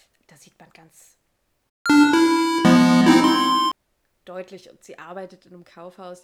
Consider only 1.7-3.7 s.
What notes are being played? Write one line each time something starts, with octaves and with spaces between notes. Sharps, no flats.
D4 F6
E4
F3 G#3 B3
C4 D#4 E4
C6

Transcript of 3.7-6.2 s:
deutlich und sie arbeitet in einem Kaufhaus.